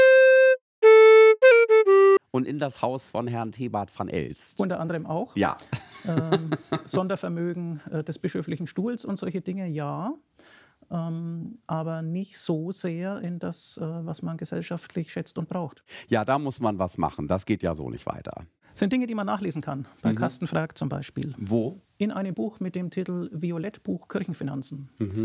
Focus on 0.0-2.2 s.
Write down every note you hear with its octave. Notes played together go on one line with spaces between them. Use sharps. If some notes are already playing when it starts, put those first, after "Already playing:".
Already playing: C5
A4
C5
A#4
A4
G4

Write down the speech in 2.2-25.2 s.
Und in das Haus von Herrn Thebart van Els. Unter anderem auch. Ja. Ähm, Sondervermögen äh, des bischöflichen Stuhls und solche Dinge, ja ähm, aber nicht so sehr in das, äh, was man gesellschaftlich schätzt und braucht. Ja, da muss man was machen. Das geht ja so nicht weiter. Das sind Dinge, die man nachlesen kann. Bei mhm. Carsten Frag zum Beispiel. Wo? In einem Buch mit dem Titel Violettbuch Kirchenfinanzen, mhm.